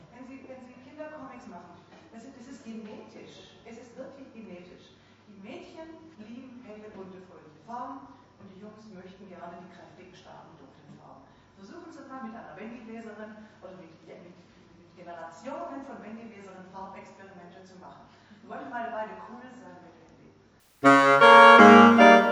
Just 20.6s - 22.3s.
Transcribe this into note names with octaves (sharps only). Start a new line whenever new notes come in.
C#3
A#3 A4 A#4 C#5
G#2 G#3 A#3
G3 A#3 D#4 D5 F5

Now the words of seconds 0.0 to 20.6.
Wenn Sie, wenn Sie Kindercomics machen, das ist, das ist genetisch. Es ist wirklich genetisch. Die Mädchen lieben helle, bunte, fröhliche Farben und die Jungs möchten gerne die kräftigen, starken, dunklen Farben. Versuchen Sie mal mit einer Wendy-Leserin oder mit, mit, mit, Generationen von Wendy-Leserinnen Farbexperimente zu machen. Wir wollten mal Weile cool sein mit Wendy.